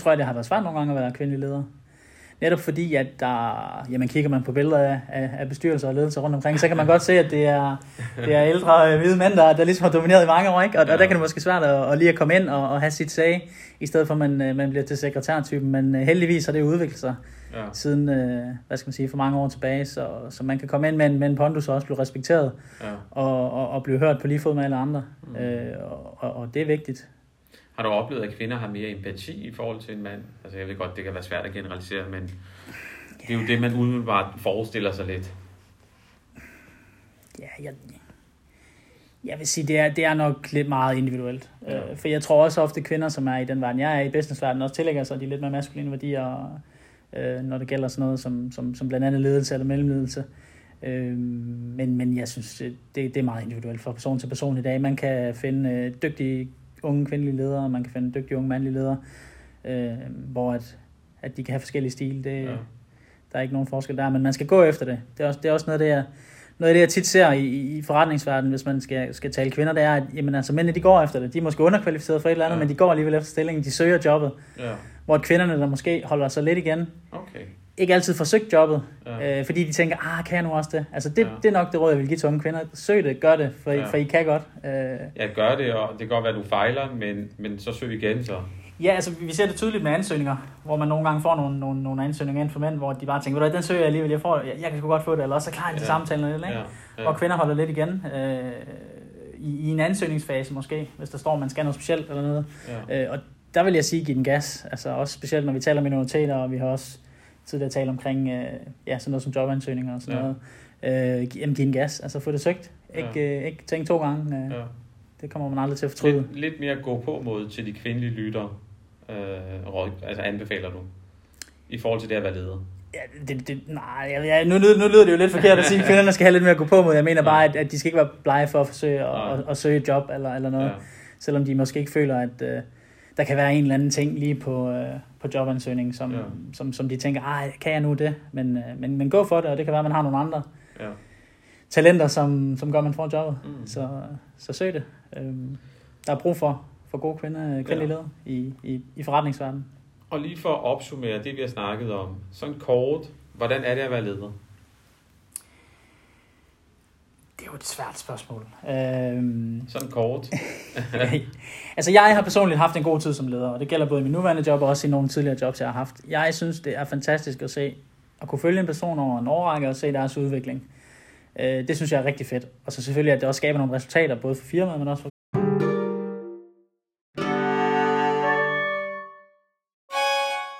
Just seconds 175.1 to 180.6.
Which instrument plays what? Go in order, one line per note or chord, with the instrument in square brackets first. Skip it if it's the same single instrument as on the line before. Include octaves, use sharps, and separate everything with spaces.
[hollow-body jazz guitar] D3 [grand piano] G3 G4 G#4
[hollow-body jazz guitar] F4 A#4 D5
[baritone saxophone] D3 [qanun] G3 A4 [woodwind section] B3
[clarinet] D5 [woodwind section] C#6
[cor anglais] C#5 [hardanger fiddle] F#5 G#5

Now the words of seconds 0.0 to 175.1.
tror jeg, det har været svært nogle gange at være kvindelig leder. Netop fordi, at der, jamen kigger man på billeder af, af, bestyrelser og ledelser rundt omkring, så kan man godt se, at det er, det er ældre øh, hvide mænd, der, der ligesom har domineret i mange år, ikke? Og, ja. og der kan det måske svært at, at lige at komme ind og, og have sit sag, i stedet for at man, øh, man bliver til sekretærtypen. Men uh, heldigvis har det udviklet sig ja. siden, hvad skal man sige, for mange år tilbage, så, så man kan komme ind med en, med en pondus og også blive respekteret, ja. og, og, og blive hørt på lige fod med alle andre. Mm. Uh, og, og det er vigtigt. Har du oplevet, at kvinder har mere empati i forhold til en mand? Altså jeg ved godt, det kan være svært at generalisere, men det er jo det, man umiddelbart forestiller sig lidt. Ja, jeg, jeg vil sige, det er, det er nok lidt meget individuelt. Ja. Øh, for jeg tror også ofte kvinder, som er i den verden, jeg er i businessverdenen, også tillægger sig de lidt mere maskuline værdier, øh, når det gælder sådan noget som, som, som blandt andet ledelse eller mellemledelse. Øh, men, men jeg synes, det, det er meget individuelt fra person til person i dag. Man kan finde øh, dygtige unge kvindelige ledere, og man kan finde dygtige unge mandlige ledere, øh, hvor at, at de kan have forskellige stil. Det, ja. Der er ikke nogen forskel der, men man skal gå efter det. Det er også, det er også noget, det er, noget af det, jeg tit ser i, i forretningsverdenen, hvis man skal, skal tale kvinder, det er, at jamen, altså, mændene de går efter det. De er måske underkvalificeret for et eller andet, ja. men de går alligevel efter stillingen. De søger jobbet. Ja. Hvor kvinderne, der måske holder sig lidt igen, okay. Ikke altid forsøgt jobbet, ja. øh, fordi de tænker, ah, kan jeg nu også det? Altså det, ja. det er nok det råd, jeg vil give til unge kvinder. Søg det, gør det, for, ja. for I kan godt. Øh. Ja, gør det, og det kan godt være, at du fejler, men, men så søg igen så. Ja, altså vi ser det tydeligt med ansøgninger, hvor man nogle gange får nogle, nogle, nogle ansøgninger ind for mænd, hvor de bare tænker, ved du den søger jeg alligevel, jeg, får, jeg, jeg kan sgu godt få det, eller også så klar til ja. samtalen lidt, ikke? Ja. Ja. Hvor kvinder holder lidt igen øh, i, i en ansøgningsfase måske, hvis der står, at man skal noget specielt eller noget. Ja. Øh, og der vil jeg sige, give den gas, altså også specielt når vi taler minoriteter, og vi har også tidligere talt omkring øh, ja, sådan noget som jobansøgninger og sådan ja. noget. Øh, jamen, give den gas, altså få det søgt. Ikke, ja. øh, ikke tænke to gange. Øh, ja. Det kommer man aldrig til at fortryde. Lidt, lidt mere gå på mod til de kvindelige lyttere øh, råd, altså anbefaler du, i forhold til det at være leder? Ja, det, det, nej, ja, nu, lyder, nu lyder det jo lidt forkert at sige, at kvinderne skal have lidt mere at gå på mod. Jeg mener bare, at, at de skal ikke være blege for at forsøge at, at, at søge et job eller, eller noget. Ja. Selvom de måske ikke føler, at uh, der kan være en eller anden ting lige på, uh, på jobansøgningen, som, ja. som, som de tænker, ej, kan jeg nu det? Men, uh, men, men gå for det, og det kan være, at man har nogle andre ja. talenter, som, som gør, at man får jobbet. Mm. Så, så søg det. Um, der er brug for for gode kvinder, kvindelige ja. ledere i, i, i forretningsverdenen. Og lige for at opsummere det, vi har snakket om, sådan kort, hvordan er det at være leder? Det er jo et svært spørgsmål. Øhm, sådan kort. altså jeg har personligt haft en god tid som leder, og det gælder både i min nuværende job og også i nogle tidligere jobs, jeg har haft. Jeg synes, det er fantastisk at se, at kunne følge en person over en årrække og se deres udvikling. Øh, det synes jeg er rigtig fedt. Og så selvfølgelig, at det også skaber nogle resultater, både for firmaet, men også for